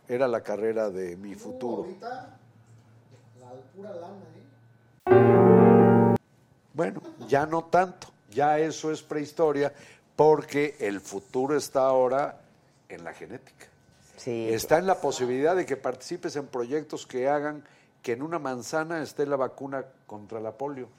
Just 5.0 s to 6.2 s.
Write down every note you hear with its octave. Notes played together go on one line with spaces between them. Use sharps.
F#4
A#2 G4
G#4
F#3
A4
A#3 G4
G#4
A#2 A#4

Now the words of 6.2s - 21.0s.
Bueno, ya no tanto. Ya eso es prehistoria porque el futuro está ahora en la genética. Sí. Está en la posibilidad de que participes en proyectos que hagan que en una manzana esté la vacuna contra la polio.